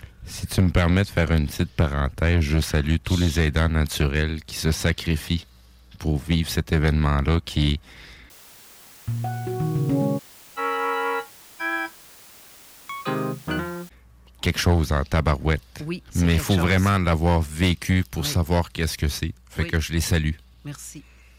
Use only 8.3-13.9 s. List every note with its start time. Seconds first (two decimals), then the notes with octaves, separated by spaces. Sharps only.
9.08 A#2
9.24 F#5
9.47 F#4
9.60 D#3
9.75 C#3
9.89 C#4
10.01 G#3
10.56 C#4 A#4 B5 E6
11.60 E4 G5 G#6
12.89 C#6
13.05 C3 D#3 G#3 G4 C5 D#6
13.47 E2 D#3 F#3 D#4 F#6
13.59 F3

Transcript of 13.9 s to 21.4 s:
quelque chose en tabarouette. Oui, c'est Mais il faut chose. vraiment l'avoir vécu pour savoir qu'est-ce que c'est. Fait Oui. que je les salue. Merci.